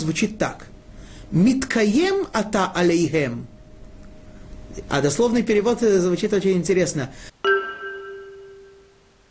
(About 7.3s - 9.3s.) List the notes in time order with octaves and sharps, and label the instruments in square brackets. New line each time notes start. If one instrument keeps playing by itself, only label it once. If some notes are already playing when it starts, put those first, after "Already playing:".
[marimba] G4 G6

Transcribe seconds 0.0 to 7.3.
звучит так. Миткаем ата алейхем. А дословный перевод звучит очень интересно.